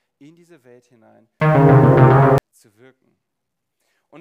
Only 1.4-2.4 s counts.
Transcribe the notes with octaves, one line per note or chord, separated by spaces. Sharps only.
D#3
C#3
C3
A#2
C3
C#3
C3